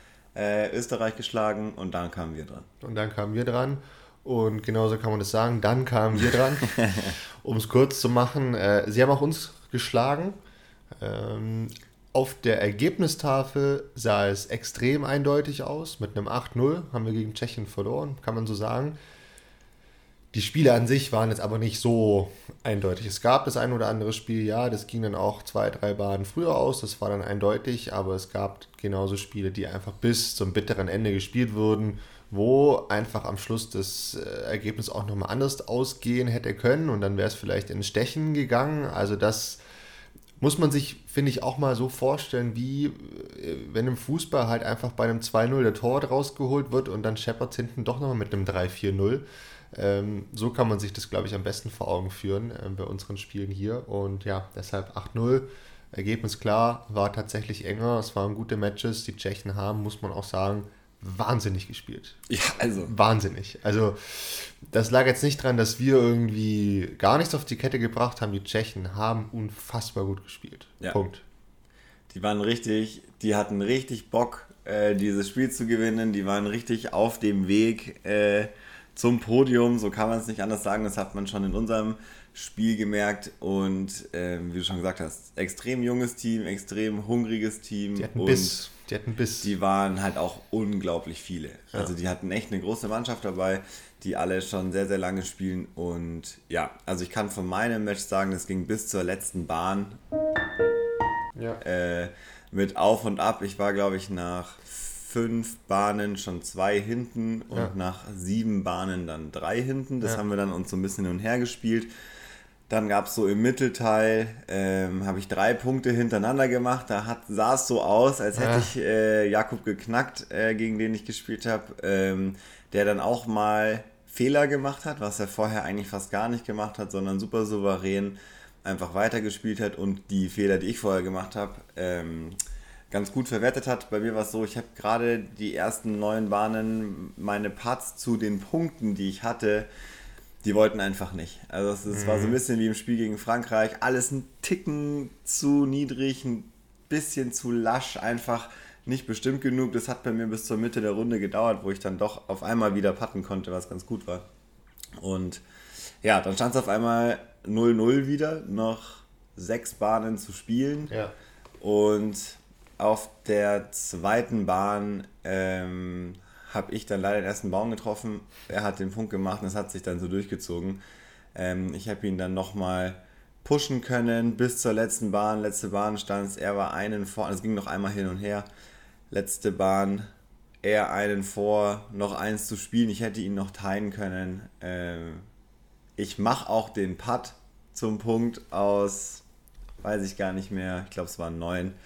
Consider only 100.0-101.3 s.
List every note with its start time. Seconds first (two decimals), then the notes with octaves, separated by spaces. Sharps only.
100.12 D#4
100.36 A6
100.59 A#4
101.00 A#5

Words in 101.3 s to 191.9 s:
ja. äh, mit Auf und Ab. Ich war, glaube ich, nach fünf Bahnen schon zwei hinten und ja. nach sieben Bahnen dann drei hinten. Das haben wir dann uns so ein bisschen hin und her gespielt. Dann gab es so im Mittelteil, ähm, habe ich drei Punkte hintereinander gemacht. Da hat, sah es so aus, als hätte ja. ich äh, Jakob geknackt, äh, gegen den ich gespielt habe, ähm, der dann auch mal Fehler gemacht hat, was er vorher eigentlich fast gar nicht gemacht hat, sondern super souverän einfach weitergespielt hat und die Fehler, die ich vorher gemacht habe, ähm, ganz gut verwertet hat. Bei mir war es so, ich habe gerade die ersten neun Bahnen, meine Putts zu den Punkten, die ich hatte, die wollten einfach nicht. Also es, es mhm. war so ein mhm. bisschen wie im Spiel gegen Frankreich. Alles ein Ticken zu niedrig, ein bisschen zu lasch, einfach nicht bestimmt genug. Das hat bei mir bis zur Mitte der Runde gedauert, wo ich dann doch auf einmal wieder putten konnte, was ganz gut war. Und ja, dann stand es auf einmal 0-0 wieder, noch sechs Bahnen zu spielen. Ja. Und auf der zweiten Bahn ähm, habe ich dann leider den ersten Baum getroffen. Er hat den Punkt gemacht und es hat sich dann so durchgezogen. Ähm, ich habe ihn dann nochmal pushen können bis zur letzten Bahn. Letzte Bahn stand Er war einen vor. Es ging noch einmal hin und her. Letzte Bahn. Er einen vor. Noch eins zu spielen. Ich hätte ihn noch teilen können. Ähm, ich mache auch den Putt zum Punkt aus weiß ich gar nicht mehr. Ich glaube, es waren neun.